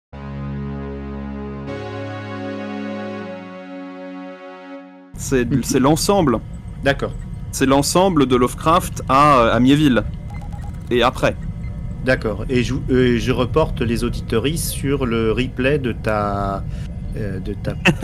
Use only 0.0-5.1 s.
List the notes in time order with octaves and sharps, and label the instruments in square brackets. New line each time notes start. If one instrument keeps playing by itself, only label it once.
[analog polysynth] C#2 C#3 G#3
G#2 G#3 C#4 F#4 C#5
F#3 C#4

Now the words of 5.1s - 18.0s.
C'est, Mhm. c'est l'ensemble. D'accord, C'est l'ensemble de Lovecraft à, à Mieville. Et après. d'accord. Et je, euh, je reporte les auditories sur le replay de ta, euh, de ta